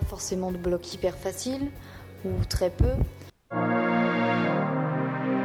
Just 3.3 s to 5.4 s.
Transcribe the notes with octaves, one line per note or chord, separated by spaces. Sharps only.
A#2 F3 A#3 D#4 C#5 F5
C#5 F5
C3 D#3 G3 C4